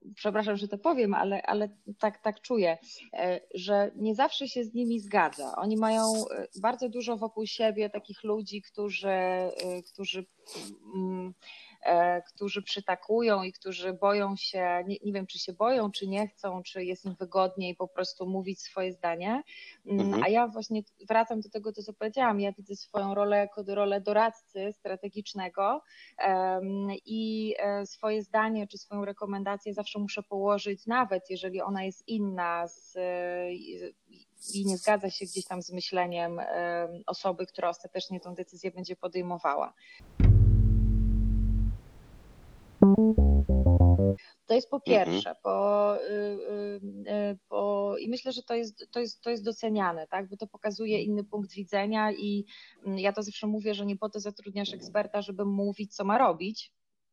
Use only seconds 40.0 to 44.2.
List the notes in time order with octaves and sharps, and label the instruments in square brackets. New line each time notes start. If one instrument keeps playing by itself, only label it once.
[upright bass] F#1 A2
[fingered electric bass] G3
A3
C#2
C2
F2
F2
G2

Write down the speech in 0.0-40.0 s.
przepraszam, że to powiem, ale, ale tak, tak czuję, e, że nie zawsze się z nimi zgadza. Oni mają e, bardzo dużo wokół siebie takich ludzi, którzy, e, którzy mm, którzy przytakują i którzy boją się, nie, nie, wiem czy się boją, czy nie chcą, czy jest im wygodniej po prostu mówić swoje zdanie. Mm, mhm. A ja właśnie wracam do tego, co powiedziałam. Ja widzę swoją rolę jako rolę doradcy strategicznego i e, swoje zdanie czy swoją rekomendację zawsze muszę położyć, nawet jeżeli ona jest inna z, i nie zgadza się gdzieś tam z myśleniem osoby, która ostatecznie tą decyzję będzie podejmowała.